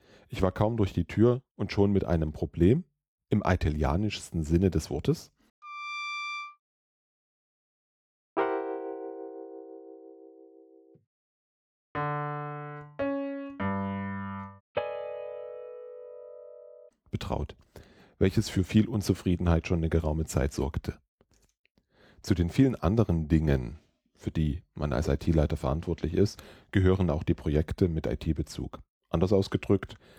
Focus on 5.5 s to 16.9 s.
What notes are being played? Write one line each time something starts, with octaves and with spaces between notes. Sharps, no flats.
D6
E4 G4 A#4 C5 F#5
D3
C#4
G2
A4 B4 D5 D#5 G#5